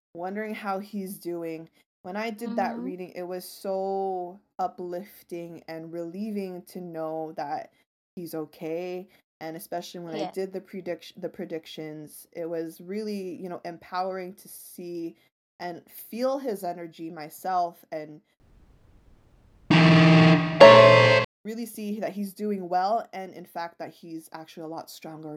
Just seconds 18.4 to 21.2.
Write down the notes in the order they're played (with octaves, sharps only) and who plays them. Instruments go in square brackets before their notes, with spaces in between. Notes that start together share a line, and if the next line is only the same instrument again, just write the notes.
[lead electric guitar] E3 D#4
[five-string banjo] A3 C#5 [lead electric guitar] C5 A#5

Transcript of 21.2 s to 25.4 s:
really see that he's doing well and in fact that he's actually a lot stronger